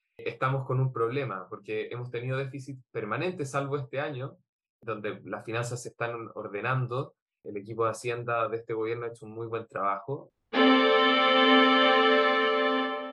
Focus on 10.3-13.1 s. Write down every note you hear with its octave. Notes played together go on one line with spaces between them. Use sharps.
C4 A4 D5